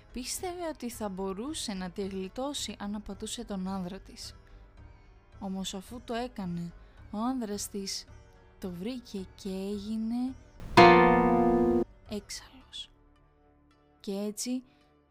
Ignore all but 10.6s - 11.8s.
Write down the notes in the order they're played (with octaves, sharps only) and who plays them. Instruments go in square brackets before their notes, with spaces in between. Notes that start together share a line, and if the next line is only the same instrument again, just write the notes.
[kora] F3 A#3 B3 F4